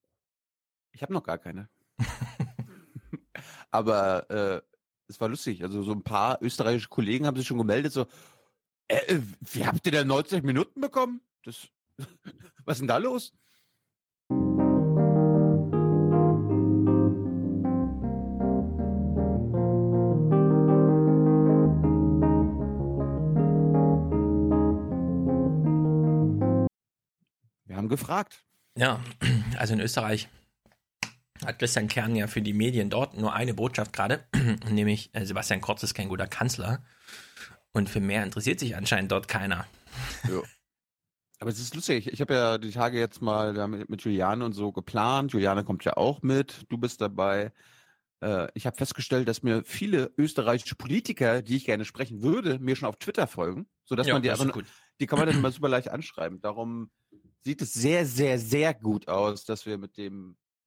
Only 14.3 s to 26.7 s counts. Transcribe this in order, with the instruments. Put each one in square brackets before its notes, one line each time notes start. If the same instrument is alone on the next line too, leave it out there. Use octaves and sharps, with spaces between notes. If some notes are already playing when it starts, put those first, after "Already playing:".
Already playing: [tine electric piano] C3 G3 C4 D#4
F2
C3 G3 C4 D#4
D#3
G3 A#3
D#3
G3 A#3
G2
D#3 A#3 F4 G#4
G2
D#3 A#3 F4 G#4
G#2
F3 C4 D#4 G4
G#2
F3 C4 D#4 G4
G2
F3 C4
G2
F3 C4
C2
C3 G3 A#3
C2
C3 G3 A#3
D#2
C#3 G3 A#3
D#2
C#3 G3 A#3
A#2
F3 A#3
A#2
F3 A#3
D#3
G3 C4 G4
D#3
G3 C4 G4
D#3
G#3 C4
D#3
G#3 C4
D#2
C#3 G#3 D#4
D#2
C#3 G#3 D#4
C#2
C#3 G#3
C#2
C#3 G#3
D#3
G3 A#3 C#4 G#4
D#3
G3 A#3 C#4 G#4
D#2
C#3 G#3 D#4 G#4
D#2
C#3 G#3 D#4 G#4
F2
C#3 F3 C4
F2
C#3 F3 C4
D#3
A#3 D#4
D#3
A#3 D#4
G#2
F3 C4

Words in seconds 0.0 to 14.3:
ich habe noch gar keine. Aber äh, es war lustig. Also so ein paar österreichische Kollegen haben sich schon gemeldet, so, äh, äh, wie habt ihr denn 90 Minuten bekommen? Das, was ist denn da los?